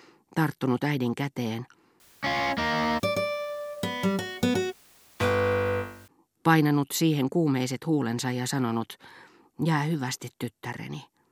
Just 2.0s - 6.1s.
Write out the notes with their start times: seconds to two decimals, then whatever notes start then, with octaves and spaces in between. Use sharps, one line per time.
2.24 C#4 F4
2.58 A#3 D#4
3.03 D5
3.16 D5
3.83 B3
4.03 G3
4.19 F#4
4.43 B3
4.55 F#4
5.20 G1 B4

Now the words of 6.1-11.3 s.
painanut siihen kuumeiset huulensa ja sanonut, jää hyvästi tyttäreni,